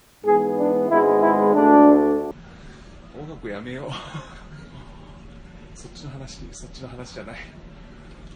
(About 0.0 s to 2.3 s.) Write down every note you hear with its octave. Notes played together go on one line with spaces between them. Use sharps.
G#2 E3 B3 G#4
D4
G#1 G#2 G#3 B3 E4
E4
D2 D3 A3 D4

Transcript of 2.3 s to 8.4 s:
うん、音楽やめよう。そっちの話そっちの話じゃない。